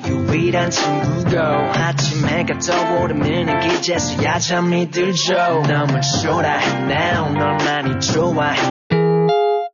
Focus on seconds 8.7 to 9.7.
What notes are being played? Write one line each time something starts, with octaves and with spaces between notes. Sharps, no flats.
E3 G#4 A#4
F5